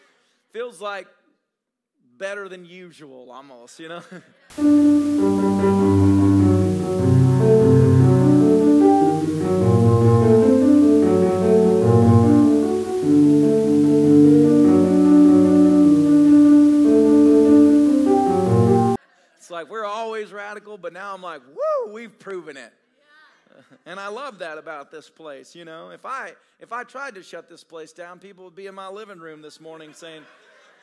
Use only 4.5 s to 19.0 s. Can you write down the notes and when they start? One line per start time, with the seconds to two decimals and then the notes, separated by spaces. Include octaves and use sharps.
4.58 D4
4.78 D4
4.98 D4
5.18 G3
5.38 G3
5.59 G3
5.79 G2
5.98 G2
6.19 G2
6.39 F#3
6.59 D#3
6.79 F#3
6.99 C3
7.19 F#3
7.40 A3
7.60 C3
7.79 C3
8.00 F#3
8.20 D4
8.40 A3
8.60 D4
8.80 G4
9.01 D#3
9.21 D#3
9.41 F#3
9.61 A#2
9.81 A#2
10.01 A#2
10.21 A3
10.42 C4
10.61 D4
10.82 A3
11.02 F#3
11.22 F#3
11.42 A3
11.62 F#3
11.82 A#2
12.02 A#2
12.23 D4
12.43 A3
12.62 F#4
12.83 F#4
13.02 D3
13.23 A3
13.43 A3
13.63 D3
13.84 A3
14.03 D3
14.23 A#3
14.44 D4
14.64 F#3
14.84 D4
15.05 D4
15.25 F#3
15.44 D4
15.65 D4
15.84 D#3
16.05 D4
16.25 D4
16.45 D4
16.66 D4
16.85 A3
17.05 D4
17.26 A3
17.45 D4
17.66 D4
17.86 C4
18.06 G4
18.26 F#3
18.46 A#2
18.67 G4